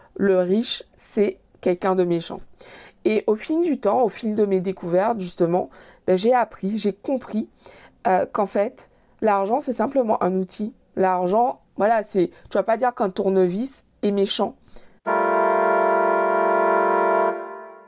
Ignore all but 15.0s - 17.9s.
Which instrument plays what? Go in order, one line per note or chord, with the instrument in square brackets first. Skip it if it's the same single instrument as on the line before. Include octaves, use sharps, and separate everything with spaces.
[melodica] G3 A3 F4 A#4